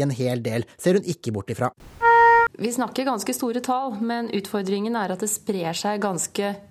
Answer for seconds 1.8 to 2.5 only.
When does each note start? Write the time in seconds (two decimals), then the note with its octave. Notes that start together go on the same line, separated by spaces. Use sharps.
2.02 A#4